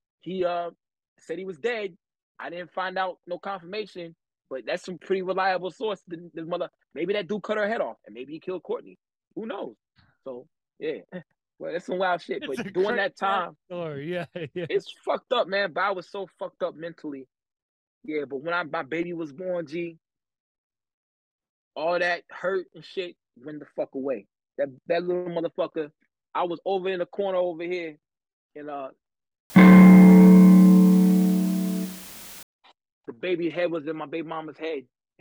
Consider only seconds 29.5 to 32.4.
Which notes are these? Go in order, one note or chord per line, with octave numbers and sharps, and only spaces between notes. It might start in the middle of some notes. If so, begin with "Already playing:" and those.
F#3 A3 D#4 A4 C5